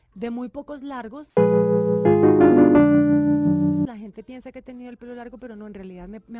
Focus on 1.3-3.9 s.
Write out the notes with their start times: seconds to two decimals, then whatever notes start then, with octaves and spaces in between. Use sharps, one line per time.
1.37 A#2 F3 G#3 G#4 B4
2.05 G#2 D#3 G#3 F4 G#4
2.23 D#4 F#4
2.40 D4 F4
2.51 B3
2.58 D4
2.75 F2 D3 F3 G#3 D4
3.44 F#2 D#3 F#3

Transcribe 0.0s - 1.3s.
de muy pocos largos.